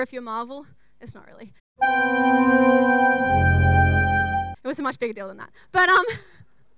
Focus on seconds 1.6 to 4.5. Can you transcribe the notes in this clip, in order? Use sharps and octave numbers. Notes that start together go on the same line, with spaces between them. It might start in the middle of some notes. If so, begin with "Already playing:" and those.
B3 C4 G5
F1 G#3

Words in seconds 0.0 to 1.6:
if you're Marvel, it's not really.